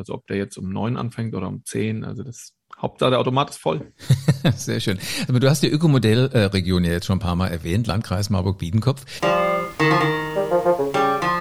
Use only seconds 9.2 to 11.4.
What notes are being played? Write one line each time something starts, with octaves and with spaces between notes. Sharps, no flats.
F3 G3
D#3
F3
D#3
G3
F3
F3
C#3
C#3 G3
F3